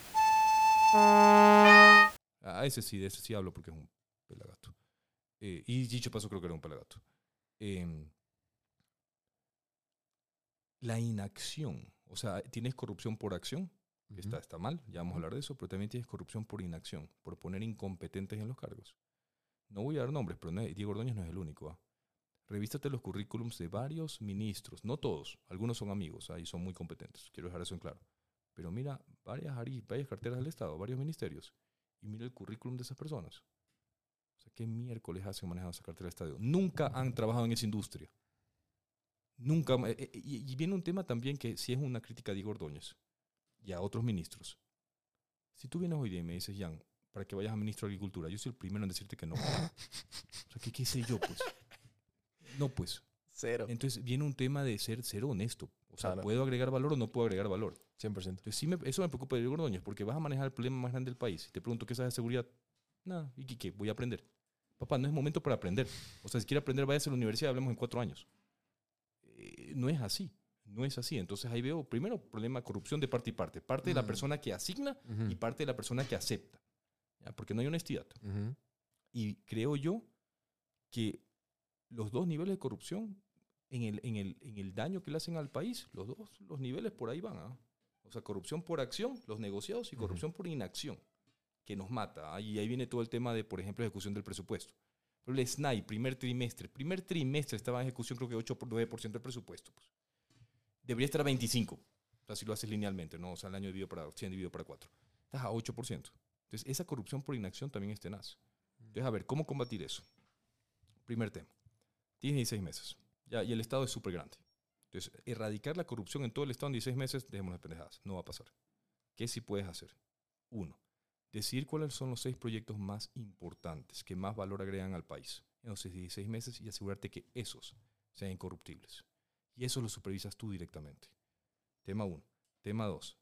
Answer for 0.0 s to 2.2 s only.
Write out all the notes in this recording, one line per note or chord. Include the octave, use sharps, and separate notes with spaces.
A5
G#3
D#5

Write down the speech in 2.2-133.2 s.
A ese sí, de ese sí hablo porque es un pelagato. Eh, y dicho paso, creo que era un pelagato. Eh, la inacción. O sea, tienes corrupción por acción, que está, está mal, ya vamos a hablar de eso, pero también tienes corrupción por inacción, por poner incompetentes en los cargos. No voy a dar nombres, pero no Diego Ordóñez no es el único. ¿ah? Revístate los currículums de varios ministros, no todos, algunos son amigos ahí son muy competentes, quiero dejar eso en claro. Pero mira, varias, ari- varias carteras del Estado, varios ministerios, y mira el currículum de esas personas. O sea, ¿qué miércoles hacen manejando esa cartera del Estado? Nunca han trabajado en esa industria. Nunca. eh, eh, Y, viene un tema también que si es una crítica a Diego Ordóñez y a otros ministros. Si tú vienes hoy día y me dices, Jan, para que vayas a ministro de Agricultura, yo soy el primero en decirte que no. O sea, ¿qué, qué sé yo, pues? No, pues. Cero. Entonces viene un tema de ser, ser honesto. O sea, Claro. ¿puedo agregar valor o no puedo agregar valor? 100%. Entonces sí me- eso me preocupa de Diego Ordóñez, porque vas a manejar el problema más grande del país. Y te pregunto qué sabes de seguridad. Nada, ¿y qué? Voy a aprender. Papá, no es momento para aprender. O sea, si quiere aprender, váyase a la universidad, hablemos en cuatro años. Eh, no es así. No es así. Entonces ahí veo, primero, problema de corrupción de parte y parte. Parte de la persona que asigna y parte de la persona que acepta. ¿ya? Porque no hay honestidad. Y creo yo que los dos niveles de corrupción, en el, en el, en el daño que le hacen al país, los dos los niveles por ahí van. ¿ah? O sea, corrupción por acción, los negociados, y corrupción por inacción, que nos mata. Y ahí viene todo el tema de, por ejemplo, ejecución del presupuesto. El SNAI, primer trimestre, primer trimestre estaba en ejecución creo que 8 por 9% del presupuesto. Pues. Debería estar a 25, o sea, si lo haces linealmente, ¿no? O sea, el año dividido para 100 dividido para 4. Estás a 8%. Entonces, esa corrupción por inacción también es tenaz. Entonces, a ver, ¿cómo combatir eso? Primer tema. Tienes 16 meses. Ya, y el Estado es súper grande. Entonces, erradicar la corrupción en todo el Estado en 16 meses, dejémonos de pendejadas. No va a pasar. ¿Qué sí puedes hacer? Uno, decidir cuáles son los seis proyectos más importantes, que más valor agregan al país en los 16 meses y asegurarte que esos sean incorruptibles. Y eso lo supervisas tú directamente. Tema uno. Tema dos.